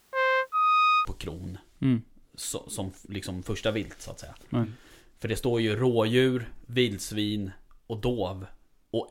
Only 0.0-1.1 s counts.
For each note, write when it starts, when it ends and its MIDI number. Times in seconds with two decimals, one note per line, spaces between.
0.15 0.41 72
0.54 1.03 87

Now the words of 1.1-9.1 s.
på kron. Mm. Så, som liksom första vilt så att säga. Nej. För det står ju rådjur, vildsvin och dov och